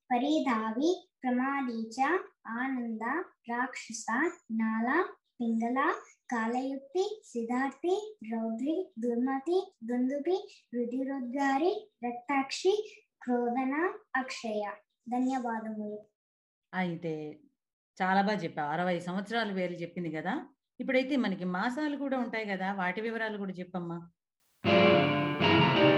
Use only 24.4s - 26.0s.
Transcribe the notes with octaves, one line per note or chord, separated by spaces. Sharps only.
G#2 F#3 F4 G#4 D5
D3
G2 E3 A#3 E4 G#4 A#5
C#3 A#3 A#5
D#4 G4 D5